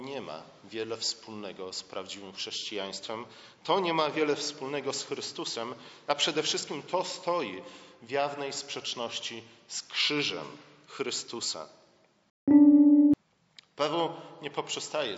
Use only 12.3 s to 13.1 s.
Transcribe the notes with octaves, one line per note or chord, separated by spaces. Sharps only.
C#4 D4